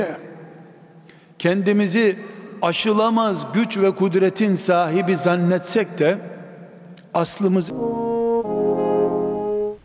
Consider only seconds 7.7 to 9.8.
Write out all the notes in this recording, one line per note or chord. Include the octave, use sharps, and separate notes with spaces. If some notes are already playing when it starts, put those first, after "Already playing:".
Already playing: C3 D#3 C4
A#3 A#4
C3 F3 G#3 C4 D#4 G#4
G#3 G#4
G#3 G#4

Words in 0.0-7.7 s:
de kendimizi aşılamaz güç ve kudretin sahibi zannetsek de aslımız